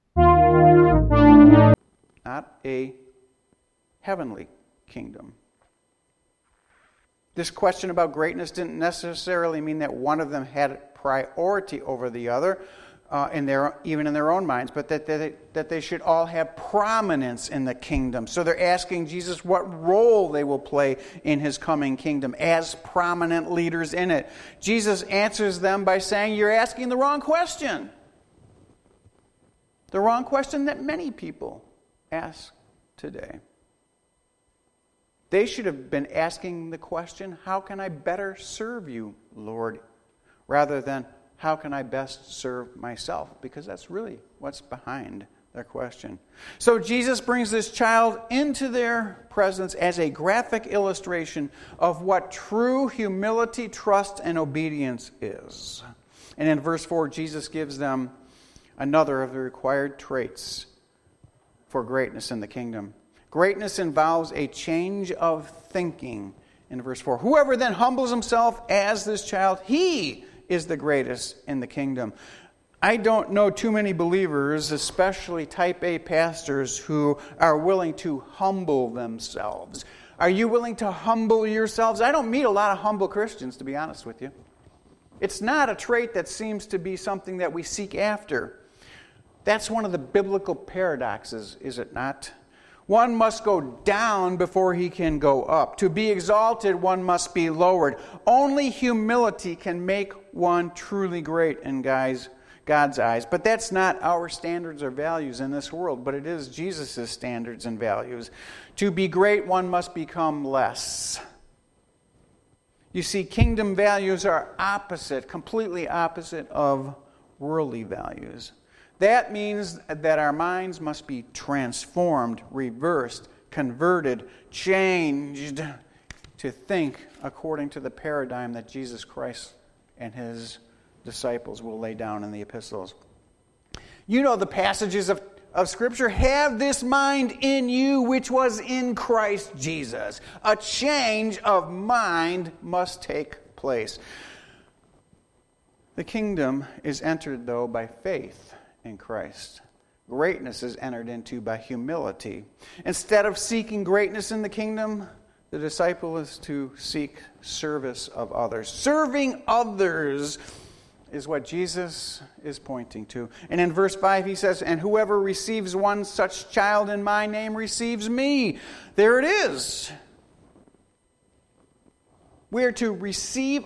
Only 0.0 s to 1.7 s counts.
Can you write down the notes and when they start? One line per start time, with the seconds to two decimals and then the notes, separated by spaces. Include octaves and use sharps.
0.16 D#2 F4
0.35 D#3
0.53 D#3
0.72 D#3
0.90 A1 D#4
1.09 A2 D4
1.29 A2
1.47 A1 D#4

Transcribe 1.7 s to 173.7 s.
not a heavenly kingdom. This question about greatness didn't necessarily mean that one of them had priority over the other, uh, in their, even in their own minds, but that they, that they should all have prominence in the kingdom. So they're asking Jesus what role they will play in his coming kingdom as prominent leaders in it. Jesus answers them by saying, You're asking the wrong question. The wrong question that many people ask today. They should have been asking the question, How can I better serve you, Lord? Rather than how can I best serve myself? Because that's really what's behind their question. So Jesus brings this child into their presence as a graphic illustration of what true humility, trust, and obedience is. And in verse 4, Jesus gives them another of the required traits for greatness in the kingdom. Greatness involves a change of thinking. In verse 4, whoever then humbles himself as this child, he is the greatest in the kingdom. I don't know too many believers, especially type A pastors, who are willing to humble themselves. Are you willing to humble yourselves? I don't meet a lot of humble Christians, to be honest with you. It's not a trait that seems to be something that we seek after. That's one of the biblical paradoxes, is it not? One must go down before he can go up. To be exalted, one must be lowered. Only humility can make one truly great in God's, eyes. But that's not our standards or values in this world, but it is Jesus' standards and values. To be great, one must become less. You see, kingdom values are opposite, completely opposite of worldly values. That means that our minds must be transformed, reversed, converted, changed to think according to the paradigm that Jesus Christ and his disciples will lay down in the epistles. You know the passages of, of Scripture. Have this mind in you which was in Christ Jesus. A change of mind must take place. The kingdom is entered, though, by faith in Christ. Greatness is entered into by humility. Instead of seeking greatness in the kingdom, the disciple is to seek service of others. Serving others is what Jesus is pointing to. And in verse 5, he says, And whoever receives one such child in my name receives me. There it is. We are to receive